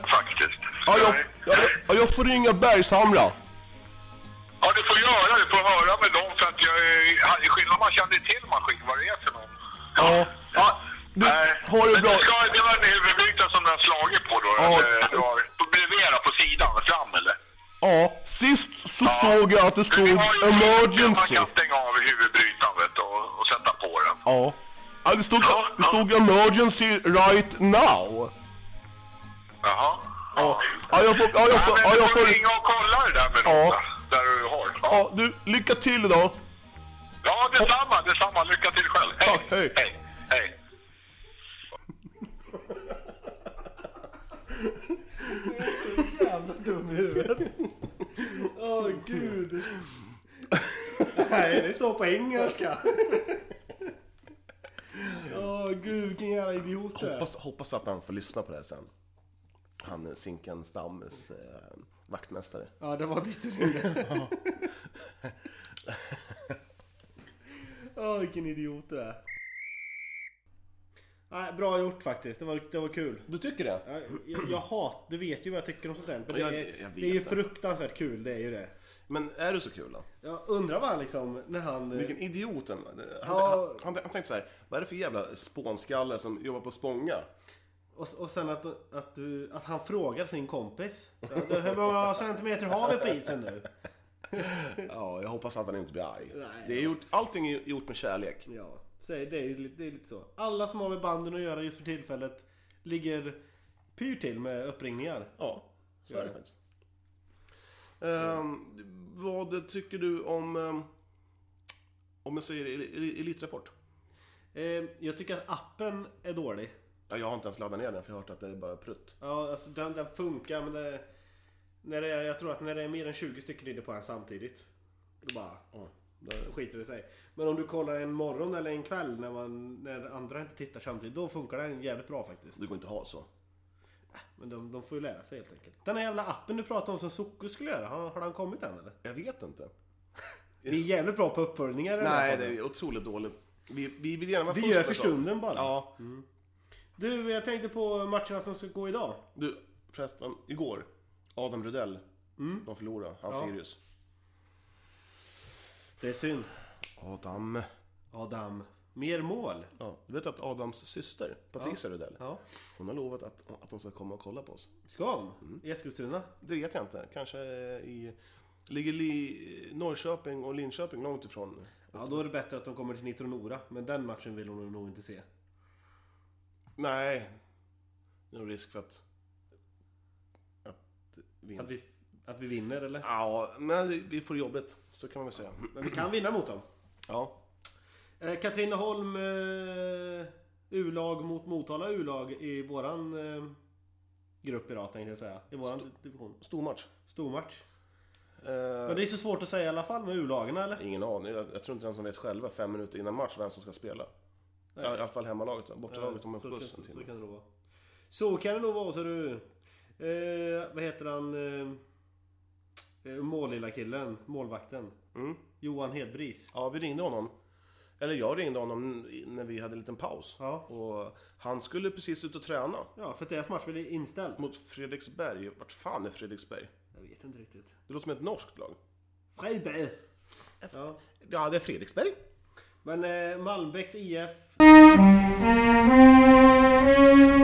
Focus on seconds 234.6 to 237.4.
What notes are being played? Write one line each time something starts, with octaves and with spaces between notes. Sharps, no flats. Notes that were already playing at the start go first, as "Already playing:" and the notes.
Already playing: D#4
G3
A#3
C4
C#4